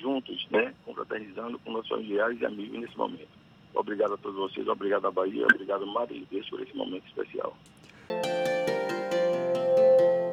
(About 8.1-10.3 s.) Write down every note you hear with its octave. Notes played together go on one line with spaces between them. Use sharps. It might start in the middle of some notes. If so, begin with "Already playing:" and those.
Already playing: F3 A3 A5
D4 G5
D4 D5
G3 A#4
F4 C5
F3 D5
C3
C4
A3
F3